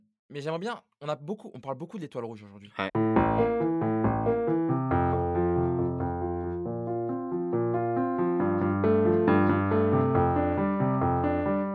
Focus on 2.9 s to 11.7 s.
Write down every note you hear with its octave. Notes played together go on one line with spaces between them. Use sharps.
A2
A1
A#3
E3
A2
A1
A#3
E3
C3
F2
F2
F3
C3
F2
F2
F3
F3
A#2
F4
C4
F3
A#2
F4
C4
F3
G2
G2
A3
F3
G2
G2
A3
C3
F2
D4
G3
C3
F2
D4
G3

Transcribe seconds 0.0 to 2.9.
mais j'aimerais bien, on a beaucoup, on parle beaucoup de l'étoile rouge aujourd'hui.